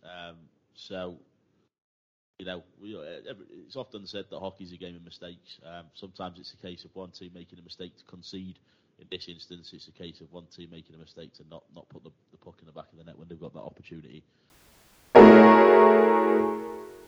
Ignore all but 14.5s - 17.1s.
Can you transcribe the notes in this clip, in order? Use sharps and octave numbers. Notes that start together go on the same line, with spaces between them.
A3 E4 F#4 G#4 A#4 C#5